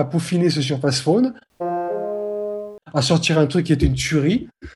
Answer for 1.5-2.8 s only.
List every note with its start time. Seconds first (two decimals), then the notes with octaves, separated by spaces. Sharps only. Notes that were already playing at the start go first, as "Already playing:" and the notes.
1.60 F3
1.89 G#3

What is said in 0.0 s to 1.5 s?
à peaufiner ce Surface Phone,